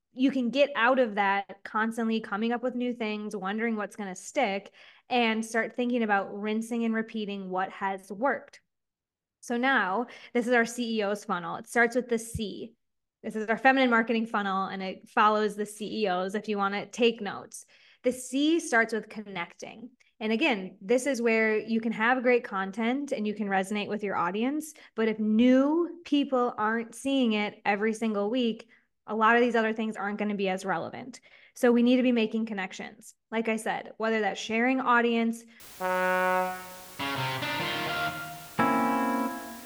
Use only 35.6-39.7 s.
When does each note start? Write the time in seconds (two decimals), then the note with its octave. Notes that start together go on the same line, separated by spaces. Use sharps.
35.81 F#3
37.00 C#3
37.16 C3
37.42 D4 D#4
37.60 D#3 F4
37.86 D#3 F5
38.59 A#3 C4 C#4 E4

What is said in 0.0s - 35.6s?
you can get out of that constantly coming up with new things, wondering what's going to stick, and start thinking about rinsing and repeating what has worked. So now this is our CEO's funnel. It starts with the C. This is our feminine marketing funnel, and it follows the CEOs if you want to take notes. The C starts with connecting. And again, this is where you can have great content and you can resonate with your audience. But if new people aren't seeing it every single week, a lot of these other things aren't going to be as relevant. So we need to be making connections. Like I said, whether that's sharing audience,